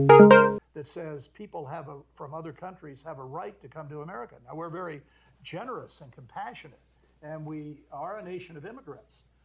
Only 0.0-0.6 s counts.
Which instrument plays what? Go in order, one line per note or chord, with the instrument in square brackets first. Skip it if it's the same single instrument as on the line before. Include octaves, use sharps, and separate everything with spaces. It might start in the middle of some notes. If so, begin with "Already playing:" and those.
Already playing: [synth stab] C#3
G#4 A#4
G#3
A#4 C5